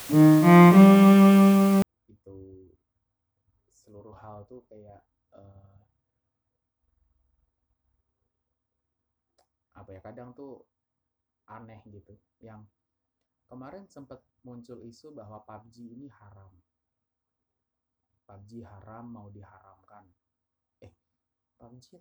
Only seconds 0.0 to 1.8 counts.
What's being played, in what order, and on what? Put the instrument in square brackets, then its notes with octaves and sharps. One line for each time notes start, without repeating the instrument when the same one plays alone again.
[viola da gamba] D#3
F3
G3